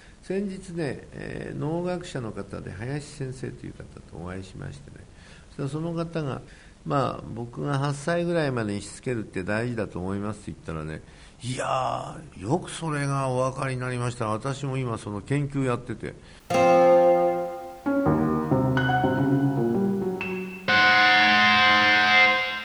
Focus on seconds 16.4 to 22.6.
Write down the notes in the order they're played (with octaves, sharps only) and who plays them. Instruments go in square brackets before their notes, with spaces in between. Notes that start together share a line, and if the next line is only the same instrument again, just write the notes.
[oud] F3 C4
[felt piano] C#4
D#2
C3
F#6
F#5
C3
C#3
C#3
A#2
G3
F#3
E7
[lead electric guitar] C5 F#5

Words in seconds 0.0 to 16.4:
先日ね、えー、農学者の方で林先生という方とお会いしましてね。その方が まあ僕が8歳ぐらいまでにしつけるって大事だと思いますと言ったらね いやよくそれがお分かりになりました。私も今その研究やってて